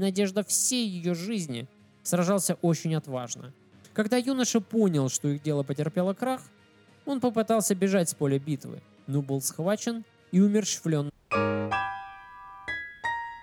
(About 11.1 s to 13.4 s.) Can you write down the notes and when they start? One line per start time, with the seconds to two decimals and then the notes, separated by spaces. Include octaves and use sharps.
11.31 G#2 A#4 C#5 D6 D#7
11.71 G5 B5 D6 G6 G#6 E7
12.68 G#6 B6
13.04 A#5 A#6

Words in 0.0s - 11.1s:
надежда всей ее жизни сражался очень отважно. Когда юноша понял, что их дело потерпело крах, он попытался бежать с поля битвы, но был схвачен и умерщвлен